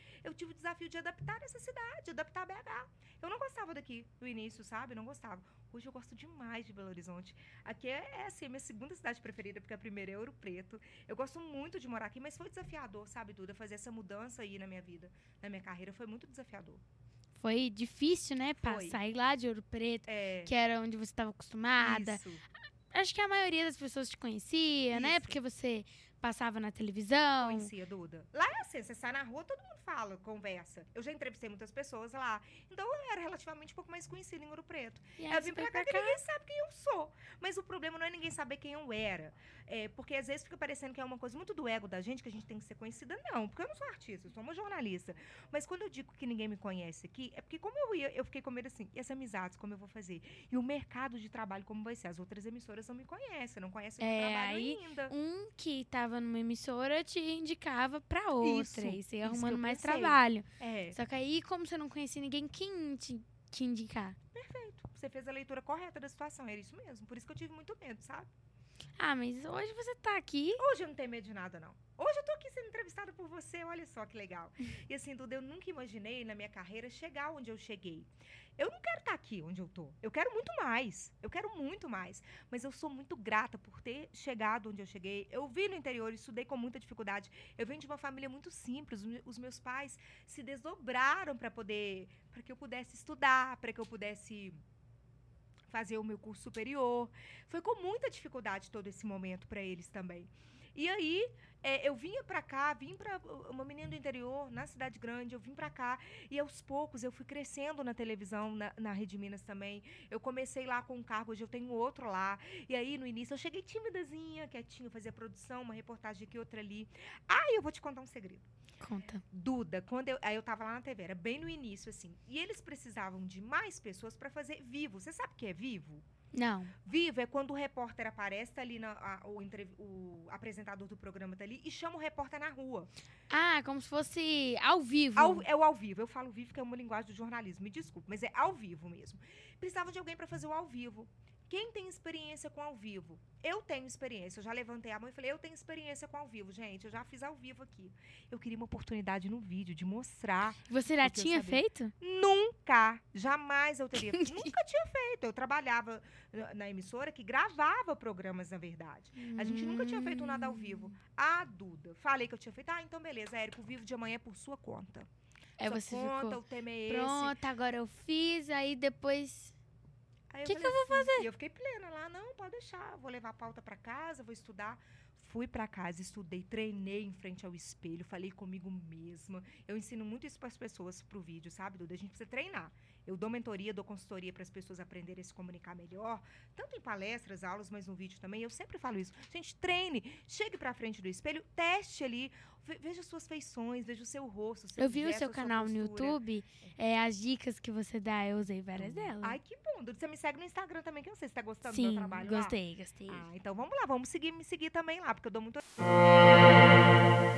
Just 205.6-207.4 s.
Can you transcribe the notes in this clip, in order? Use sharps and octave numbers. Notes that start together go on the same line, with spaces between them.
A#2 F3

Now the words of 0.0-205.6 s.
eu tive o desafio de adaptar essa cidade, adaptar BH. Eu não gostava daqui no início, sabe? Não gostava. Hoje eu gosto demais de Belo Horizonte. Aqui é, é assim, a minha segunda cidade preferida, porque a primeira é Ouro Preto. Eu gosto muito de morar aqui, mas foi desafiador, sabe, Duda? Fazer essa mudança aí na minha vida, na minha carreira, foi muito desafiador. Foi difícil, né? Pra Foi. sair lá de Ouro Preto, É. que era onde você estava acostumada. Isso. Acho que a maioria das pessoas te conhecia, né? Isso. Porque você passava na televisão. Conhecia, Duda. Lá é assim, você sai na rua, todo mundo fala, conversa. Eu já entrevistei muitas pessoas lá. Então eu era relativamente um pouco mais conhecida em Ouro Preto. E eu vim pra cá que ninguém sabe quem eu sou. Mas o problema não é ninguém saber quem eu era. É, porque às vezes fica parecendo que é uma coisa muito do ego da gente, que a gente tem que ser conhecida. Não, porque eu não sou artista, eu sou uma jornalista. Mas quando eu digo que ninguém me conhece aqui, é porque como eu ia, eu fiquei com medo assim, e as amizades, como eu vou fazer? E o mercado de trabalho, como vai ser? As outras emissoras não me conhecem, não conhecem o meu É, trabalho aí ainda. Um que tava numa emissora te indicava pra outra. Isso, e você ia arrumando mais trabalho. É, Só que aí, como você não conhecia ninguém, quem te, te indicar? perfeito. Você fez a leitura correta da situação, era isso mesmo. Por isso que eu tive muito medo, sabe? Ah, mas hoje você tá aqui. Hoje eu não tenho medo de nada, não. Hoje eu tô aqui sendo entrevistada por você, olha só que legal. E assim, Duda, eu nunca imaginei na minha carreira chegar onde eu cheguei. Eu não quero estar aqui onde eu tô. Eu quero muito mais. Eu quero muito mais. Mas eu sou muito grata por ter chegado onde eu cheguei. Eu vi no interior, estudei com muita dificuldade. Eu venho de uma família muito simples. Os meus pais se desdobraram para poder, para que eu pudesse estudar, para que eu pudesse fazer o meu curso superior. Foi com muita dificuldade todo esse momento para eles também. E aí, é, eu vinha pra cá, vim pra uma menina do interior, na cidade grande, eu vim pra cá e aos poucos eu fui crescendo na televisão, na, na Rede Minas também. Eu comecei lá com um cargo, hoje eu tenho outro lá. E aí, no início, eu cheguei timidazinha, quietinha, fazia produção, uma reportagem aqui, outra ali. Ah, eu vou te contar um segredo. Conta. Duda, quando eu, aí eu tava lá na TV, era bem no início, assim. E eles precisavam de mais pessoas pra fazer vivo. Você sabe o que é vivo? Não. Vivo é quando o repórter aparece, tá ali, na, a- o, o apresentador do programa tá ali e chama o repórter na rua. Ah, como se fosse ao vivo. Ao- é o ao vivo. Eu falo vivo que é uma linguagem do jornalismo, me desculpe, mas é ao vivo mesmo. Precisava de alguém para fazer o ao vivo. Quem tem experiência com ao vivo? Eu tenho experiência. Eu já levantei a mão e falei, eu tenho experiência com ao vivo, gente. Eu já fiz ao vivo aqui. Eu queria uma oportunidade no vídeo de mostrar Você já tinha feito? Nunca, jamais eu teria. nunca tinha feito. Eu trabalhava na- emissora que gravava programas, na verdade. A gente nunca tinha feito nada ao vivo. Ah, Duda, falei que eu tinha feito. Ah, então beleza, Érico, o vivo de amanhã é por sua conta. Aí sua você conta, ficou. o tema é esse. Pronto, agora eu fiz, aí depois. Aí Que que eu vou assim, E eu fiquei plena lá, não, pode deixar, vou levar a pauta pra casa, vou estudar. Fui pra casa, estudei, treinei em frente ao espelho, falei comigo mesma. Eu ensino muito isso para as pessoas pro vídeo, sabe, Duda? A gente precisa treinar. Eu dou mentoria, dou consultoria para as pessoas aprenderem a se comunicar melhor, tanto em palestras, aulas, mas no vídeo também. Eu sempre falo isso. Gente, treine, chegue pra frente do espelho, teste ali, ve- veja suas feições, veja o seu rosto. Seu Eu vi o gesto, seu a sua canal no. YouTube, é, as dicas que você dá, eu usei várias delas. Ai, que bom. Duda. Você me segue no Instagram também, que eu não sei se tá gostando do Sim, meu trabalho lá. gostei, gostei. Ah, então vamos lá, vamos seguir, me seguir também lá, porque eu dou muita o